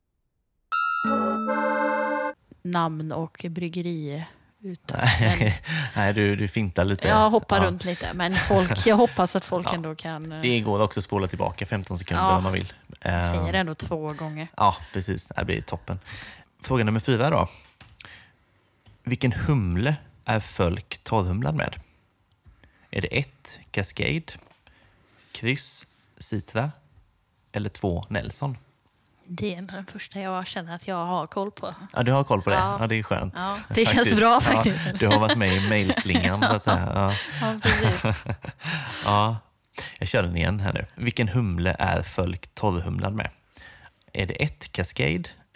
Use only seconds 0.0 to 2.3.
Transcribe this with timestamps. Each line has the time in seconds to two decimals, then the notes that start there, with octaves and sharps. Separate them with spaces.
0.72 E6 F6
1.05 G2 A3 C#4 E6
1.47 D4 C5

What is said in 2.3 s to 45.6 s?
namn och bryggeri. Men Nej, du, du fintar lite. jag hoppar Ja. runt lite. Men folk, jag hoppas att folk Ja. ändå kan... Eh, Det går också att spola tillbaka 15 sekunder Ja. om man vill. säger Ehm, ändå två gånger. Ja, precis. Det blir toppen. Fråga nummer fyra då. Vilken humle är Fölk torrhumlad med? Är det ett Cascade, kryss Citra eller två Nelson? Det är den första jag känner att jag har koll på. Ja, du har koll på det. Ja, Ja. det är skönt. Ja, det känns bra faktiskt. Ja, du har varit med i mailslingan så att säga. Ja. Ja, precis. Ja, jag kör den igen här nu. Vilken humle är Fölk torrhumlad med? Är det ett Cascade,